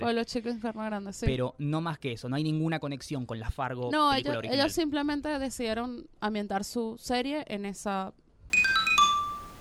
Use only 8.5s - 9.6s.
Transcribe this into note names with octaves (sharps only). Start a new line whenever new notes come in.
D#7
G6
E6
D#7
D6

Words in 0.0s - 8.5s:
O los chicos enfermos grandes, sí. Pero no más que eso, no hay ninguna conexión con la Fargo no, ellos, original. ellos simplemente decidieron ambientar su serie en esa